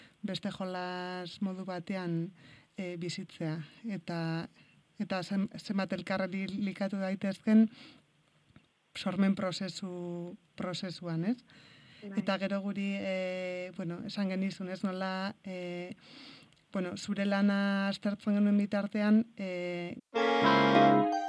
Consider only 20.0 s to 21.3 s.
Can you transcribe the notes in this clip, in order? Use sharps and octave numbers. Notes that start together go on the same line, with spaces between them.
A#3 C#4 A4 G#5 B6
C#2 E4 C5
D#4 G#4 F5
G5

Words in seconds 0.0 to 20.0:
beste jolas modu batean e, bizitzea. Eta, eta zen, zenbat elkarri likatu daitezken sormen prozesu prozesuan, ez? Eta gero guri, e, bueno, esan genizun, ez nola, e, bueno, zure lana aztertzen genuen bitartean, e,